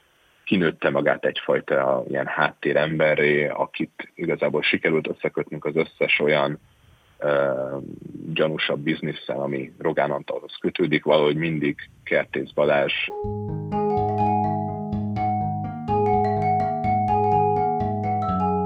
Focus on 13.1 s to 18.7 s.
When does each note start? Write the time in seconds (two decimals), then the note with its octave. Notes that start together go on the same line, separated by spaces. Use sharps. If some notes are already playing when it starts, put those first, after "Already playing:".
Already playing: G#4 G#5
13.24 G#2
13.49 D#3
13.72 G#3 G#4 G#5
13.90 F#5
13.97 G#2
14.09 E5
14.18 G#2 G#5
14.26 F#5
14.44 D#3 E5
14.68 G#3
14.92 G#2
15.16 G#2 F#5
15.41 D#3
15.64 A#3
15.88 G#2 G#4 G#5
16.06 F#5
16.13 G#2
16.25 E5
16.36 D#3
16.42 F#5
16.60 A#3 E5
16.84 G#2 F#5
17.08 G#2 G#4 G#5
17.24 F#5
17.32 D#3 G#4 G#5
17.56 A#3 F#5
17.80 G#2 E5
18.04 E3 F#5
18.22 E5 E6
18.28 F#2
18.40 G#4 G#5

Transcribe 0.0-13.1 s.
kinőtte magát egyfajta ilyen háttéremberré, akit igazából sikerült összekötnünk az összes olyan uh, gyanúsabb bizniszsel, ami Rogán Antalhoz kötődik, valahogy mindig Kertész Balázs,